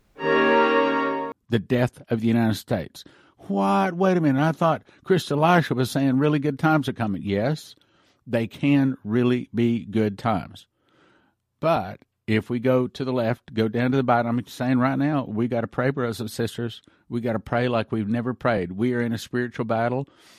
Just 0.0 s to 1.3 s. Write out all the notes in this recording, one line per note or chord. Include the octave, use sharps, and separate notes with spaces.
D#3 A#3 C#4 G4 C#5 A#5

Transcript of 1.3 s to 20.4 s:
the death of the United States. What? Wait a minute. I thought Chris Elisha was saying really good times are coming. Yes, they can really be good times. But if we go to the left, go down to the bottom, I'm saying right now, we got to pray, brothers and sisters. We got to pray like we've never prayed. We are in a spiritual battle